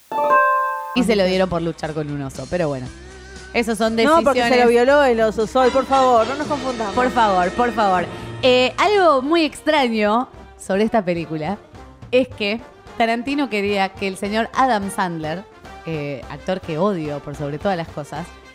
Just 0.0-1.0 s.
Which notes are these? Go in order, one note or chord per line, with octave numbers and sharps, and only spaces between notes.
A5
D5
D#6
C5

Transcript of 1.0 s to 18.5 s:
Y se lo dieron por luchar con un oso. Pero bueno, esos son decisiones. No, porque se lo violó el oso Sol. Por favor, no nos confundamos. Por favor, por favor. Eh, algo muy extraño sobre esta película es que Tarantino quería que el señor Adam Sandler, eh, actor que odio por sobre todas las cosas,